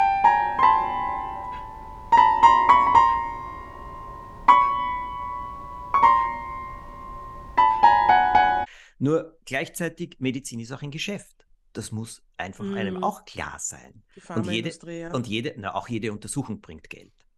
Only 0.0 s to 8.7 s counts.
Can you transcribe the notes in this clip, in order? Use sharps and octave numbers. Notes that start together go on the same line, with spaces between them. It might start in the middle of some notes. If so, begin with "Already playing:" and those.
Already playing: G5 A5
G#5 A#5
C6
A5 B5
A#5
A5 B5
A#5 C6
B5 C#6
B5
A#5 C6
B5 C#6
C#6
A#5 C6
A5 B5
G#5 A#5
F#5 G#5
F#5 G#5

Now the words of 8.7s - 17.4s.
Nur gleichzeitig, Medizin ist auch ein Geschäft. Das muss einfach mhm. einem auch klar sein. Die und jede, ja. und jede, na, auch jede Untersuchung bringt Geld.